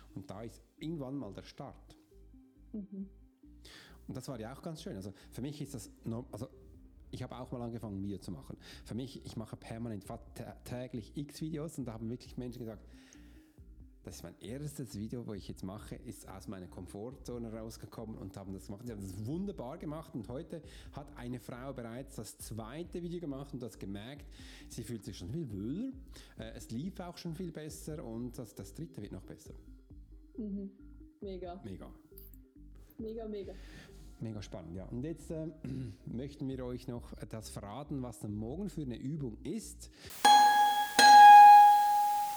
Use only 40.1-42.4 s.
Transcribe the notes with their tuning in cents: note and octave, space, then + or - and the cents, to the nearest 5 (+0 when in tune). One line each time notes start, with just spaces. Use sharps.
G#5 +0
G#5 -10